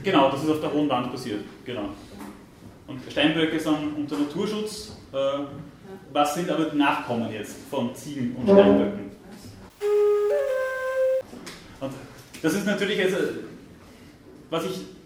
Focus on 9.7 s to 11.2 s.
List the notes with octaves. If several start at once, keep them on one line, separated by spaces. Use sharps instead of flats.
G#4
D5
C#5
C5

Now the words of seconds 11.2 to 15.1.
Und das ist natürlich, also, was ich